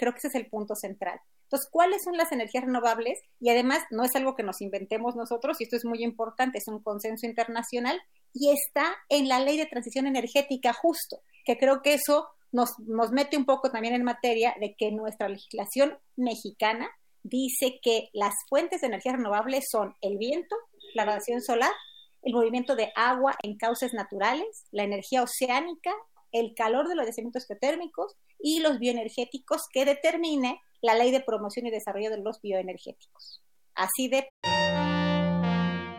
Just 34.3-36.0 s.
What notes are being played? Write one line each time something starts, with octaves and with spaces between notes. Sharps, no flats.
F2 F3 D5 A#5
D4
A#3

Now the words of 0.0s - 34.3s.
creo que ese es el punto central. Entonces, ¿cuáles son las energías renovables? Y además, no es algo que nos inventemos nosotros, y esto es muy importante, es un consenso internacional y está en la ley de transición energética justo, que creo que eso nos, nos mete un poco también en materia de que nuestra legislación mexicana dice que las fuentes de energías renovables son el viento, la radiación solar, el movimiento de agua en cauces naturales, la energía oceánica el calor de los yacimientos geotérmicos y los bioenergéticos que determine la ley de promoción y desarrollo de los bioenergéticos. Así de